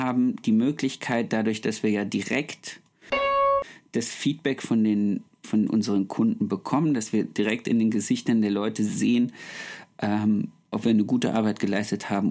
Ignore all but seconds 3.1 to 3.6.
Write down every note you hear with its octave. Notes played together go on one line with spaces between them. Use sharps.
C#5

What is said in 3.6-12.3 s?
das Feedback von den von unseren Kunden bekommen, dass wir direkt in den Gesichtern der Leute sehen, ähm, ob wir eine gute Arbeit geleistet haben